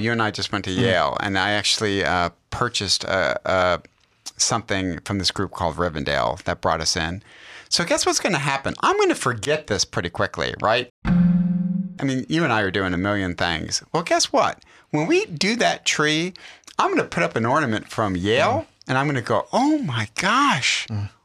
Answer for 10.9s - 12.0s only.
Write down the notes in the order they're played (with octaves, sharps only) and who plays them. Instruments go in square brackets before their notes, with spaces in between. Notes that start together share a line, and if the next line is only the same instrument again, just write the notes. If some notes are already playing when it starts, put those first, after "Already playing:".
[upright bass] F3 G3